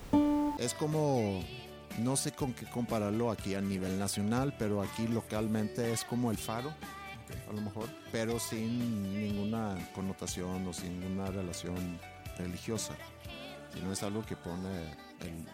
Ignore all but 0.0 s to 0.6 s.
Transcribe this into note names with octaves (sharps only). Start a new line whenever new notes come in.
D4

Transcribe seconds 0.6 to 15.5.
es como, no sé con qué compararlo aquí a nivel nacional, pero aquí localmente es como el faro, a lo mejor, pero sin ninguna connotación o sin ninguna relación religiosa, sino es algo que pone el